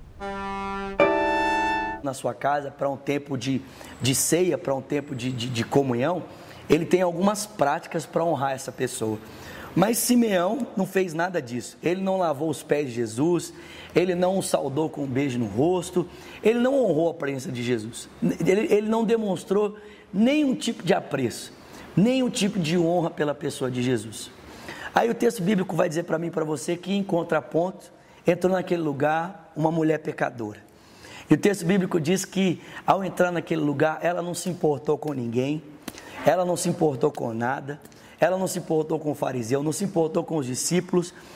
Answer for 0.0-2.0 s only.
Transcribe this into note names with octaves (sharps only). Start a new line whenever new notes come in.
G3
G#2 E4 G4 D5 F#5 A5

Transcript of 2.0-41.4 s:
na sua casa para um tempo de, de ceia, para um tempo de, de, de comunhão, ele tem algumas práticas para honrar essa pessoa. Mas Simeão não fez nada disso. Ele não lavou os pés de Jesus, ele não o saudou com um beijo no rosto, ele não honrou a presença de Jesus. Ele, ele não demonstrou nenhum tipo de apreço, nenhum tipo de honra pela pessoa de Jesus. Aí o texto bíblico vai dizer para mim e para você que, em contraponto, entrou naquele lugar uma mulher pecadora. E o texto bíblico diz que, ao entrar naquele lugar, ela não se importou com ninguém, ela não se importou com nada, ela não se importou com o fariseu, não se importou com os discípulos.